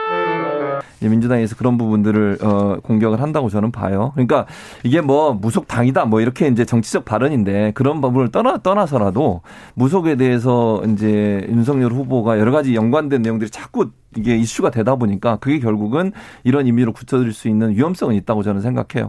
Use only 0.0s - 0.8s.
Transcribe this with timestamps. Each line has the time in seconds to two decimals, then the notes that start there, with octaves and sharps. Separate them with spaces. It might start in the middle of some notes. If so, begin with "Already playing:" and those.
Already playing: A4
0.10 F3
0.26 E3
0.38 C#3
0.43 D3
0.59 C#3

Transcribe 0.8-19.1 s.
민주당에서 그런 부분들을 어, 공격을 한다고 저는 봐요. 그러니까 이게 뭐 무속 당이다 뭐 이렇게 이제 정치적 발언인데 그런 부분을 떠나 떠나서라도 무속에 대해서 이제 윤석열 후보가 여러 가지 연관된 내용들이 자꾸 이게 이슈가 되다 보니까 그게 결국은 이런 의미로 굳혀질 수 있는 위험성은 있다고 저는 생각해요.